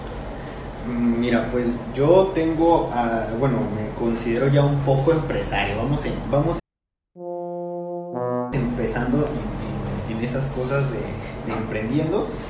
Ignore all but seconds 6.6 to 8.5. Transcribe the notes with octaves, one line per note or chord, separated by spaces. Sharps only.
F3
B2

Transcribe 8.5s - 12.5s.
empezando en, en, en esas cosas de, de, emprendiendo